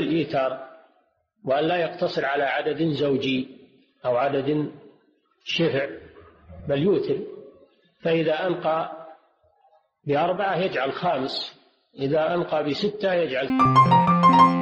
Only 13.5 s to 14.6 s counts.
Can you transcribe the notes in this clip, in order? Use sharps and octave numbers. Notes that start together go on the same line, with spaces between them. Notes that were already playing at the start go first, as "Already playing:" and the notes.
Already playing: C4
D6
C3
C6
F3
A#5
F3 D6
C6
C4 A#5
C6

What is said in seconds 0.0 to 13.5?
الإيثار وأن لا يقتصر على عدد زوجي أو عدد شفع بل يوتر فإذا أنقى بأربعة يجعل خامس إذا أنقى بستة يجعل